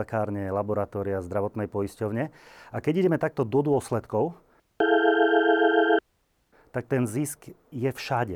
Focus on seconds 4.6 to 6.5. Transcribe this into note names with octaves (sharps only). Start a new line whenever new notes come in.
E4 G#4 A4 F5 G6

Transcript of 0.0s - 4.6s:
lekárne, laboratória, zdravotnej poisťovne. A keď ideme takto do dôsledkov,